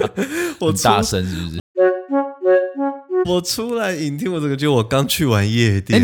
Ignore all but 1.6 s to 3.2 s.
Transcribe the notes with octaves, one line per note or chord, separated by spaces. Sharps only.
F#4 C#5
C#4
F#4 C#5
C#4
F#4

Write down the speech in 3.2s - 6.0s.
我出来影厅，我这个觉得我刚去完夜店。